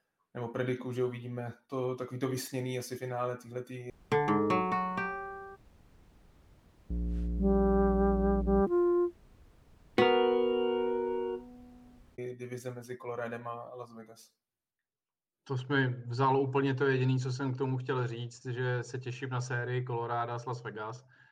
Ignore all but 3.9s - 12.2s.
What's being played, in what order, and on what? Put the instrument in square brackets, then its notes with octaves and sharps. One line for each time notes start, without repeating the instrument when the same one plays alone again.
[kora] D3
G#2
F#3
F#4
G4
[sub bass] A#1
[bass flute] G3
G3
F4
[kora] B3 [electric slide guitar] F#4 A#4